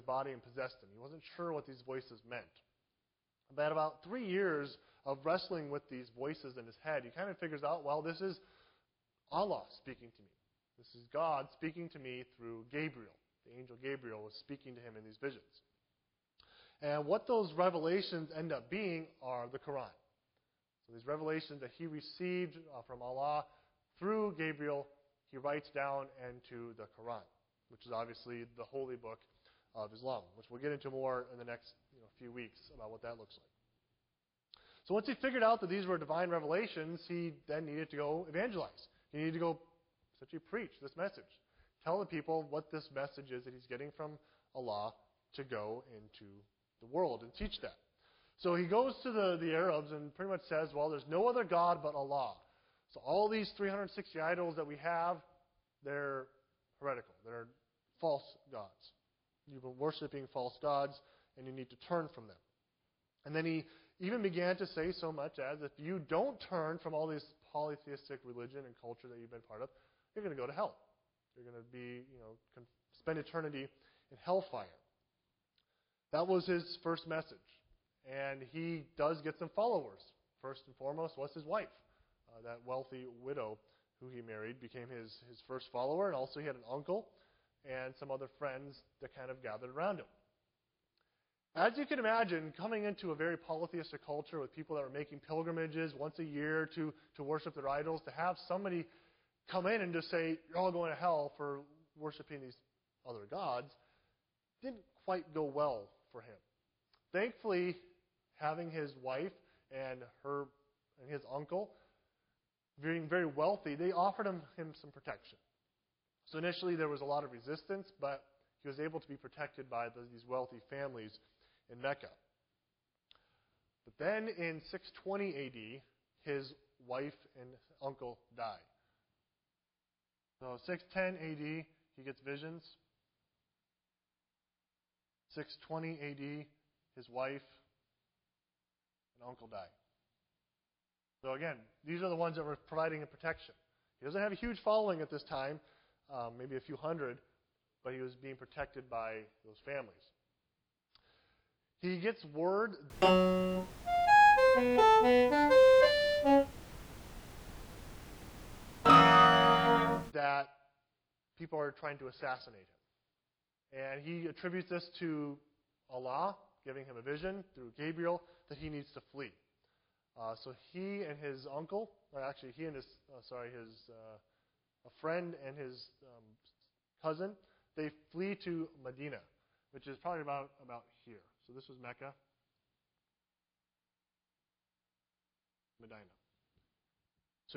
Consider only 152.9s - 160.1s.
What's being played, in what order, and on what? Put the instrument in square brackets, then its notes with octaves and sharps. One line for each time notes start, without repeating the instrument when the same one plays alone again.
[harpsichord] F#3
[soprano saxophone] F5
G#5
C5
B3
A4
B3
D4
C5
D5
C#4
[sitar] F#2 D3 E3 [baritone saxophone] A#3 [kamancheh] F#5 [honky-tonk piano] D#6 E6